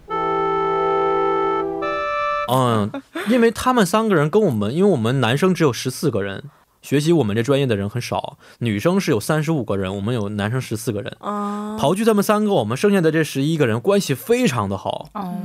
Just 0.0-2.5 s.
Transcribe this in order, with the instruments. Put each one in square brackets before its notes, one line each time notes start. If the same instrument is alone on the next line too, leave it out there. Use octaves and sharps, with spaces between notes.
[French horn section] E3 G4 [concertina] A4
[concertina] D5 D6 E6